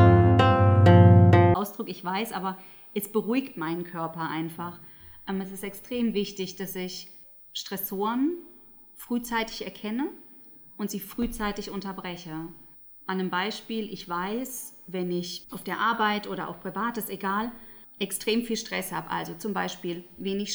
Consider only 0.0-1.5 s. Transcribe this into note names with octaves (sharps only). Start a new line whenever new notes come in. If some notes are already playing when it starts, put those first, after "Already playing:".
Already playing: F2 G#2 C4 F4
G2 A#2 C4
F3
F3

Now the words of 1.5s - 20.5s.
Ausdruck, ich weiß, aber es beruhigt meinen Körper einfach. Ähm, es ist extrem wichtig, dass ich Stressoren frühzeitig erkenne und sie frühzeitig unterbreche. An einem Beispiel, ich weiß, wenn ich auf der Arbeit oder auch privat, ist egal, extrem viel Stress habe, also zum Beispiel wenig